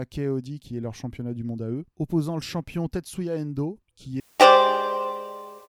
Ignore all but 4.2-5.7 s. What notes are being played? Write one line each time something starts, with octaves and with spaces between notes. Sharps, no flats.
G#3 G4 C5 D5